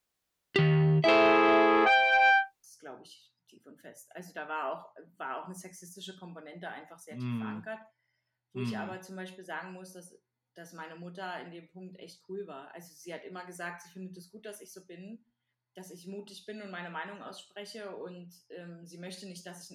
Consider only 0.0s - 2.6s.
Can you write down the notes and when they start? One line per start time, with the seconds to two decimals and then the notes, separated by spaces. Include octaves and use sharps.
0.56 D#3 G4
1.04 A3 E4 G#4 C5 E5
1.86 G5